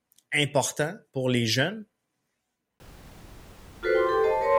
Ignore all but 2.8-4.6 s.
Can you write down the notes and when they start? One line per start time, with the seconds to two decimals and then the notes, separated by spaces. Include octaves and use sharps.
3.83 F4 F#4 A4 B4 C5
3.95 G5 C6 D6
4.07 G4 A4
4.23 C5 D#5 A5
4.41 A#4 B4 C#5 A5 C6